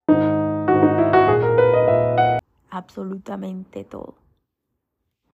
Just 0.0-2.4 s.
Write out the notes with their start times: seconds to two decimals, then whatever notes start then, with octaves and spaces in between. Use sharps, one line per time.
0.09 G#2 D#3 D#4
0.68 G#2 D#3 F#4
0.83 D#4
0.98 E4
1.13 F#4
1.28 A#2 G#4
1.42 A#4
1.58 B4
1.74 D#5
1.88 A#2 E5
2.18 F#5